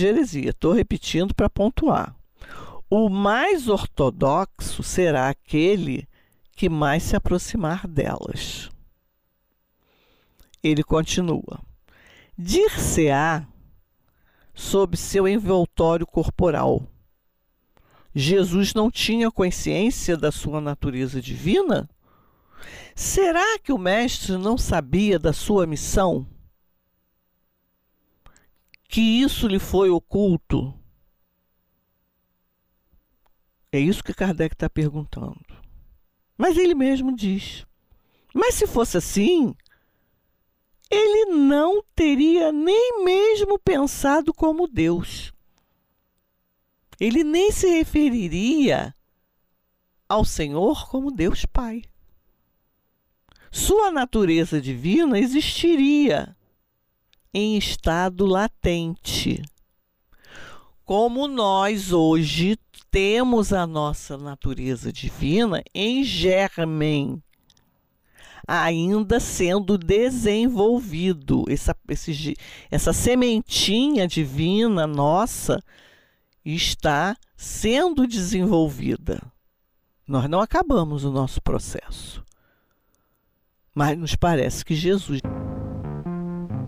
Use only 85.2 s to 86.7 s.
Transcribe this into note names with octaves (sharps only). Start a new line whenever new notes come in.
G1 D#2 G#2 C4
D2
F3
G#2 C3